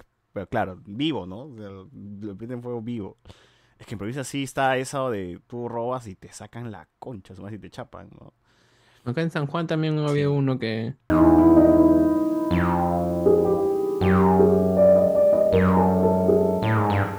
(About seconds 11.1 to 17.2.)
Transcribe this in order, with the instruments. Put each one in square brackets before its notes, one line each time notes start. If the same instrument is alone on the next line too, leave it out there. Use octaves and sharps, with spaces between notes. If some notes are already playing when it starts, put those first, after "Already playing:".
Already playing: [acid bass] E2 [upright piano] D#4
[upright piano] E4
E4
D#4
E4
[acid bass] F2
[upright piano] G#4
G4
[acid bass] F#2 [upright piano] G4
[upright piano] G#4
D5
D#5
D5
D#5
[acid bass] F#2 [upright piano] A#4
[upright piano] A4
A4
G#4
[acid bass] A2
G#2
G2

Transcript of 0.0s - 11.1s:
Pero claro, vivo, ¿no? O sea, lo prenden fuego vivo. Es que en provincia sí está eso de tú robas y te sacan la concha, más si te chapan, ¿no? Acá en San Juan también había uno que.